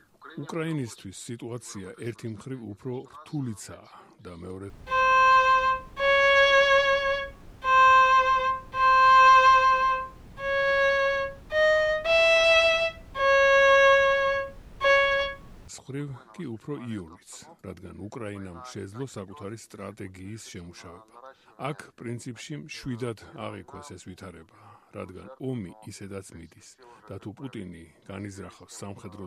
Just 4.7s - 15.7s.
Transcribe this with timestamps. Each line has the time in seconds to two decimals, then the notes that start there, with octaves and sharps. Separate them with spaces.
4.89 C5
6.00 C#5
7.65 C5
8.75 C5
10.41 C#5
11.52 D#5
12.06 E5
13.18 C#5
14.83 C#5